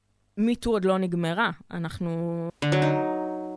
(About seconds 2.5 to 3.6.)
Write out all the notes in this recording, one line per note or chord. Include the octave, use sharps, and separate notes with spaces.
D3
F#3
D#4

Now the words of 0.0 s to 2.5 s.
מיטו עוד לא נגמרה. אנחנו